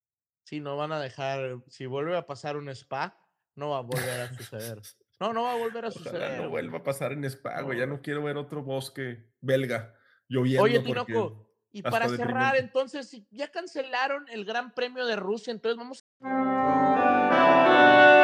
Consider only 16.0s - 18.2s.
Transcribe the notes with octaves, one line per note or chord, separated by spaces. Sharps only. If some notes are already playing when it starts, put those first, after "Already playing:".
B2 G3 C4
F#2 D3 G3
A2 G3 B3 D4
F#2 D3 F#3 C4 E4
B2 G3 D4 F#4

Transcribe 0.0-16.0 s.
Sí, no van a dejar, si vuelve a pasar un spa, no va a volver a suceder. No, no va a volver a suceder. no vuelva a pasar en Spa, güey. Ya no quiero ver otro bosque belga lloviendo. Oye, Tinoco, y para cerrar, entonces, ya cancelaron el Gran Premio de Rusia, entonces vamos